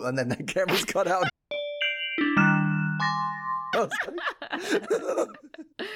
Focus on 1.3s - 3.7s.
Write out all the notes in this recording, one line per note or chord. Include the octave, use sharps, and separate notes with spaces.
D5
G6 C7 D7 F7 F#7
D4 E4
D#3 G3 F6 F#6 E7
G#5 C6 D6 A6 A#6